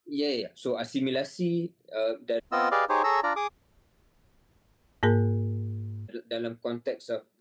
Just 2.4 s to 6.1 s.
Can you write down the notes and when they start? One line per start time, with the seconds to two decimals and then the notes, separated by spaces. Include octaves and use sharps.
2.52 B3 C4 F4 D#5 E6
2.71 G4 G#4 B4 D5 D#5 F5
2.89 D#4 G4 G#4 C5 C#5
3.04 G#4 A4 C#5 A#5 E6
3.23 D4 F4 D5 A#5
3.36 G#4 D6 D#6
5.03 G#2 A#3 G#4 A#4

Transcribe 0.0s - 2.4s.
Yeah, yeah. So asimilasi uh,